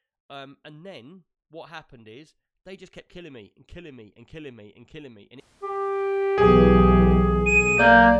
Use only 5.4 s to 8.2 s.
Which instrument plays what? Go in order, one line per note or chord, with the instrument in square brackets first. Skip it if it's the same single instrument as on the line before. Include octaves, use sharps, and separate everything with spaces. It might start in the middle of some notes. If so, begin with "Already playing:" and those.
[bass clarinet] G4
[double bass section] B1 E3 [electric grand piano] G#4
[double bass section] B1 [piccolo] D#7
[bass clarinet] A#3 [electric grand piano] D5 [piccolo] G6